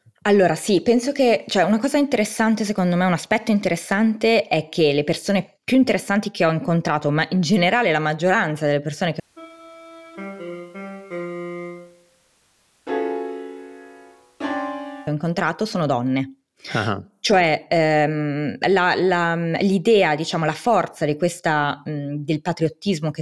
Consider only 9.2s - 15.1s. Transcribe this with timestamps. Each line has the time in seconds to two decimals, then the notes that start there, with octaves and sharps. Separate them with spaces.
9.37 E4
10.17 G3
10.39 F3
10.75 G3
11.11 F3
12.87 C#4 F4 F#4 G#4 A4 B4
14.40 C#4 D4 D5 G5 C6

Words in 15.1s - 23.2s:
ho incontrato sono donne. Ah, Cioè ehm, la- la- l'idea, diciamo, la forza di questa, mh, del patriottismo che